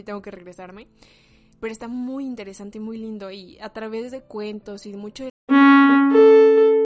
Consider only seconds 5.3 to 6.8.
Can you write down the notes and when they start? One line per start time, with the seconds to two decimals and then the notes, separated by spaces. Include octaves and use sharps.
5.50 C#4
6.11 A4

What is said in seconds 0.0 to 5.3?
tengo que regresarme. Pero está muy interesante y muy lindo y a través de cuentos y mucho de